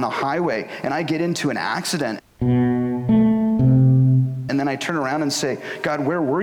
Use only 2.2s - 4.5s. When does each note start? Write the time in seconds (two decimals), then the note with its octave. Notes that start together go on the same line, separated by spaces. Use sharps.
2.41 B2
3.09 A3
3.59 C3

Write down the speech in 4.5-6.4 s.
and then I turn around and say, God, where were